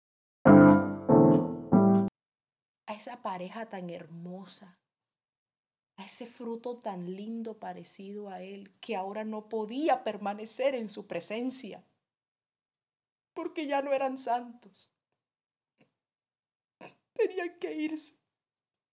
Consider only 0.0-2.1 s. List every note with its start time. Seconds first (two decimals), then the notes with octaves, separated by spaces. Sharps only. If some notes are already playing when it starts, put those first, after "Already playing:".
0.45 G2 D3 C4 E4
1.09 E1 E2 D3 A3 C4
1.72 A2 G3 E4 G4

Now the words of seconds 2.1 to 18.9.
A esa pareja tan hermosa, a ese fruto tan lindo parecido a él, que ahora no podía permanecer en su presencia, porque ya no eran santos. Tenían que irse.